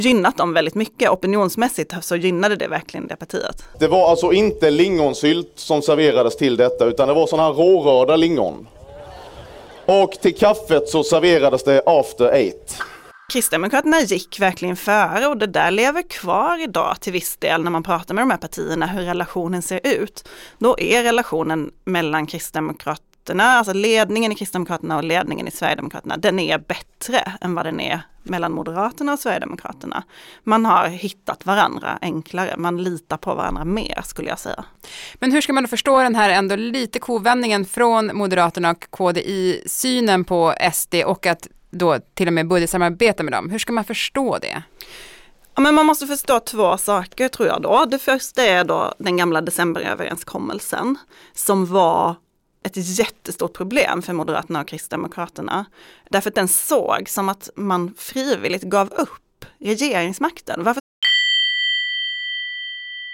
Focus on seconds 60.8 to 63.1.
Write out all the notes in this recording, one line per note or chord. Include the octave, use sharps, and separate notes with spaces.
B6 G7